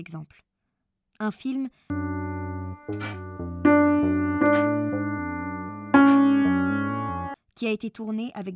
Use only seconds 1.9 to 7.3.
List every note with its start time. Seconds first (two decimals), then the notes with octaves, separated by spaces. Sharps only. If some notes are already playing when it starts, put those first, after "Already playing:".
Already playing: F#2 D4
2.89 G#2
3.14 F#2
3.39 F2
3.65 F#2 D4
4.02 F#2
4.41 G#2 D4
4.66 A2
4.92 G#2
5.18 F2
5.43 F#2
5.69 G#2
5.94 A2 C#4
6.19 G#2
6.45 F#2
6.70 G#2
6.89 A2
7.09 F2